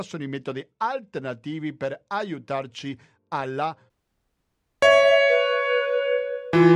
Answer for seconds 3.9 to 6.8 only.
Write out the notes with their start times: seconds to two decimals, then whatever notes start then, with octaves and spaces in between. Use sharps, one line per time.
4.82 C#5 E5
5.28 B4
6.53 E3 F4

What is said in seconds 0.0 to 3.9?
sono i metodi alternativi per aiutarci alla